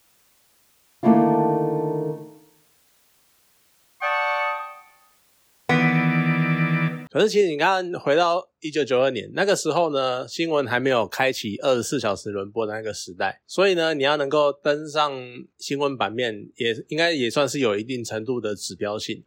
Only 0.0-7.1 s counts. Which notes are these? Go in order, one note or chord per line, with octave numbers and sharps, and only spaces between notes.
D3 D#3 A3 A#3 E4 F4
D5 F#5 G5 A5 C#6 D#6
D#3 E3 B3 D5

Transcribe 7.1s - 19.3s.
可是其实你看回到。一九九二年那个时候呢，新闻还没有开启二十四小时轮播的那个时代，所以呢，你要能够登上新闻版面，也应该也算是有一定程度的指标性。